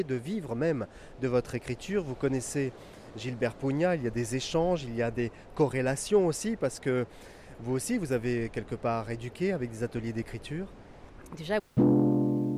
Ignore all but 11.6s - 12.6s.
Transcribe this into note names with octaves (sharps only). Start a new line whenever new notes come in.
C3 G#3 B3 D4 F4